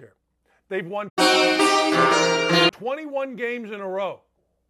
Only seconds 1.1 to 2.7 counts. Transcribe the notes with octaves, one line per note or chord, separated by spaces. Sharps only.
C4 D#4 F#4
D#4 G4
E2 C3
A#4
E3 F4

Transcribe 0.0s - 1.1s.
here. They've won